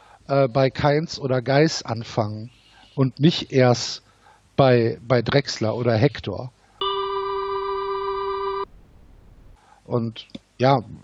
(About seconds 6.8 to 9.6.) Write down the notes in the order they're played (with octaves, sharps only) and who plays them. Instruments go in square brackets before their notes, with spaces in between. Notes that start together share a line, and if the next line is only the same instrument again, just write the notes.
[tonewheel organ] G4 B5 D6